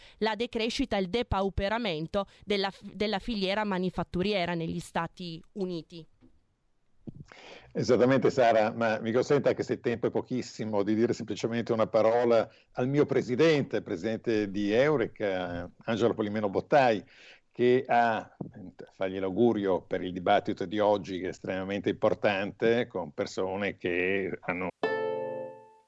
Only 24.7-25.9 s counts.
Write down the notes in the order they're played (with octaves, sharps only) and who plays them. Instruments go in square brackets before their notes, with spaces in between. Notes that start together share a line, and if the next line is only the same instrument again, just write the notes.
[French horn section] A#2 C#3 C5 [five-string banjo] A4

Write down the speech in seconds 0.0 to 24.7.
la decrescita il depauperamento della, della filiera manifatturiera negli Stati Uniti. Esattamente Sara, ma mi consente anche se il tempo è pochissimo di dire semplicemente una parola al mio presidente, presidente di Eureka, Angelo Polimeno Bottai, che ha, fargli l'augurio per il dibattito di oggi che è estremamente importante, con persone che hanno